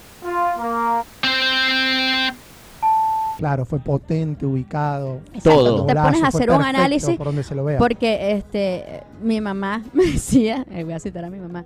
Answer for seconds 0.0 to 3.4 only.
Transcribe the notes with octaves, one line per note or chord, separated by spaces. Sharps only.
F4
A#3
C4 C5
A5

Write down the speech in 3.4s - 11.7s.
Claro, fue potente, ubicado. Exacto, todo. tú te pones a hacer un análisis Por donde se lo vea. Porque este mi mamá me decía, eh, voy a citar a mi mamá.